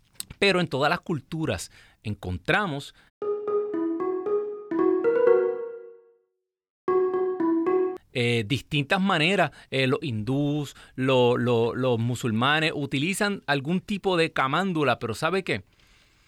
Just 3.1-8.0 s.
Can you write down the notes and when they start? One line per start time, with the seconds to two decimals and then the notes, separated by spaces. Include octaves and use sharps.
3.22 G#4
3.48 G#4
3.74 E4
4.00 F#4
4.26 G#4
4.71 E4
4.79 F#4
5.04 A#4
5.16 B4
5.27 F#4 A#4
6.88 F#4
7.14 F#4
7.40 E4
7.67 F#4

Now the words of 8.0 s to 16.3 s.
eh, distintas maneras. Eh, los hindús, los musulmanes utilizan algún tipo de camándula, pero ¿sabe qué?